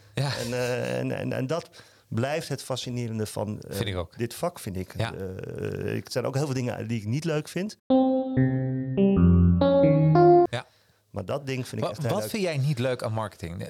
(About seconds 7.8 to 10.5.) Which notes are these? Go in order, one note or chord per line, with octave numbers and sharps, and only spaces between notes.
C4
C3
G3
F2
C#4
D#3
F4